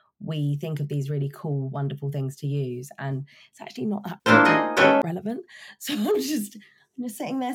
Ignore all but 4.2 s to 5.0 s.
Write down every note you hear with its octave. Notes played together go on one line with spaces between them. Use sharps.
A#3 D4 E4 F4 C5
D#4 G#4 D#5
G#3 C#4 A4 B4 C#5 G5